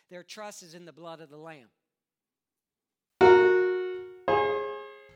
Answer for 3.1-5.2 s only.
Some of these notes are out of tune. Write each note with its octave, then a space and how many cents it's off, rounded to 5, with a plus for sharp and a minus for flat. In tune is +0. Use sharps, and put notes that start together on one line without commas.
F#4 -15 A#4 -10
G#4 +0 C5 +45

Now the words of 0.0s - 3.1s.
Their trust is in the blood of the Lamb.